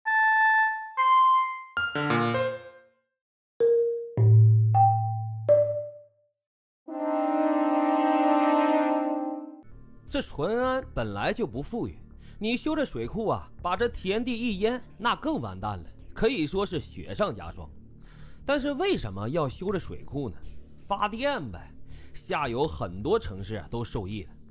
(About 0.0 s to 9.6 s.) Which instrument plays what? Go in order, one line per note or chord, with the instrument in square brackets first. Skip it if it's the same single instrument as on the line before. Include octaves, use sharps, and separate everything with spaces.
[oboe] A5
C6
[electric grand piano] F6
D3
A#2
C5
[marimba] A#4
A2
G5
D5
[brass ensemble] C4 D4 D#4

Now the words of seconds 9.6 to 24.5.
这淳安本来就不富裕，你修这水库啊，把这田地一淹，那更完蛋了，可以说是雪上加霜。但是为什么要修这水库呢？发电呗，下游很多城市都受益了。